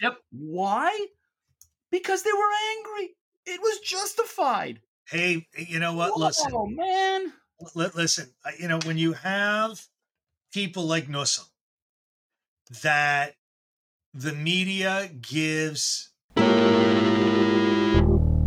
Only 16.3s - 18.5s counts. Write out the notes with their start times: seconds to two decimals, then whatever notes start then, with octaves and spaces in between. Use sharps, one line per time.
16.37 G#3 A#3 E4 F4 G4 A#4 C#5
17.94 D#1